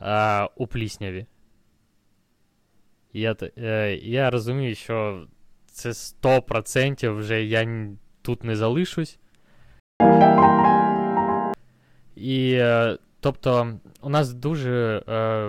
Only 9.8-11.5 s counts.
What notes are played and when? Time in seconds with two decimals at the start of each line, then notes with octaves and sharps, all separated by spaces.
10.00 E3 G3 A#3 F5 G#5
10.21 E5 G5
10.38 C6
10.42 G5 A#5
10.59 A#5
10.64 G#5 C6
11.17 A#5
11.28 G#5 C6